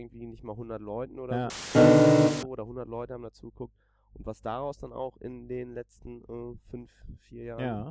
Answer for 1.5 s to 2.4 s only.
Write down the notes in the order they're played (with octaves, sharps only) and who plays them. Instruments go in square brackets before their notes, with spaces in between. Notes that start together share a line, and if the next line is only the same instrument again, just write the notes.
[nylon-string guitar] B2 D3 D#3